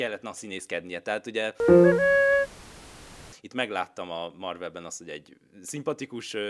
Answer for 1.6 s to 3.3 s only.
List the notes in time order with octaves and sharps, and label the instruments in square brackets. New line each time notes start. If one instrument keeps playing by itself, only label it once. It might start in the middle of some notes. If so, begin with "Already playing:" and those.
Already playing: [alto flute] A#4
[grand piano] F3
[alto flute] C#5
A#4
C#5